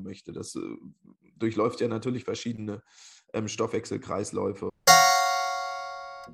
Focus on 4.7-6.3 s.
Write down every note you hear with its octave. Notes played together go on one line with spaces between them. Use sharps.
C#5 F5 F#5 A#5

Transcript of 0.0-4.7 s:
möchte. Das äh, durchläuft ja natürlich verschiedene ähm, Stoffwechselkreisläufe.